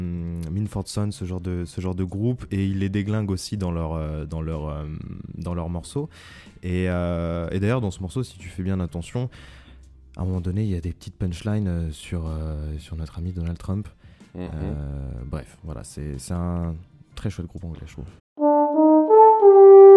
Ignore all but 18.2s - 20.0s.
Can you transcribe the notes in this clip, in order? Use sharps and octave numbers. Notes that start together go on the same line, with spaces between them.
D4
D#4
A4
G4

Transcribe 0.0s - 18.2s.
Minford Son, ce genre de, ce genre de groupe, et ils les déglinguent aussi dans leur, dans leur, dans leurs morceaux. Et d'ailleurs, dans ce morceau, si tu fais bien attention, à un moment donné, il y a des petites punchlines euh, sur, euh, sur notre ami Donald Trump. Mhm. Euh, bref, voilà, c'est un très chouette groupe anglais, je trouve.